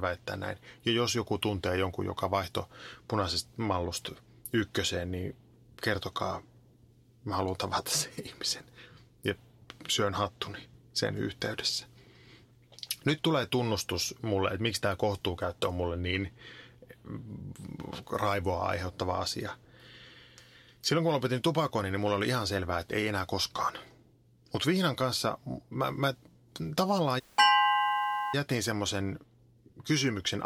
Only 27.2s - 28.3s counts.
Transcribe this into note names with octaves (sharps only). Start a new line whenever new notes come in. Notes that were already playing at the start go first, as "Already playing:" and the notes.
G#5 C6 G6 B6 F7 F#7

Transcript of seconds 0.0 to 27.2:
väittää näin. Ja jos joku tuntee jonkun, joka vaihto punaisesta mallusta ykköseen, niin kertokaa, mä haluan tavata sen ihmisen. Ja syön hattuni sen yhteydessä. Nyt tulee tunnustus mulle, että miksi tämä kohtuukäyttö on mulle niin raivoa aiheuttava asia. Silloin kun lopetin tupakoinnin, niin mulla oli ihan selvää, että ei enää koskaan. Mutta viinan kanssa mä, mä tavallaan